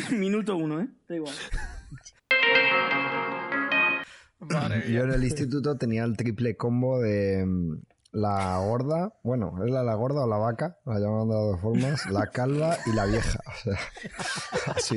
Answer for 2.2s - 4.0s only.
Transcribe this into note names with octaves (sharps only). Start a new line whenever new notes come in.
C4 C5
A#4
C#3 C5
F#3 A#3
C#3 C5
F#3 A#3
F3
G#3 C#4
F3 D#5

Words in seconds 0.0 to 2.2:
minuto uno, ¿eh? Da igual.